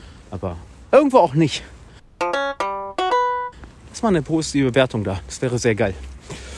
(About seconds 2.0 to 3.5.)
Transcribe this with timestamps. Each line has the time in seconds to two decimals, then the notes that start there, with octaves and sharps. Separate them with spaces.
2.21 F3
2.33 C#4
2.60 G3
2.98 F#4
3.11 B4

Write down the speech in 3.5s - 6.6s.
Lass mal eine positive Bewertung da. Das wäre sehr geil.